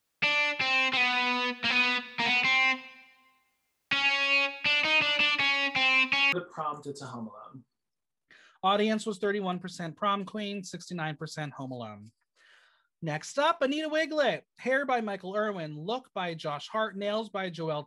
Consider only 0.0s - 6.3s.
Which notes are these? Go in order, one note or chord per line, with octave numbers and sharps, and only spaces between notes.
D4
C4
C4
B3
A#3
B3
A#3
B3
C4
C#4
D4
D#4
D4
D4
C#4
C4
C#4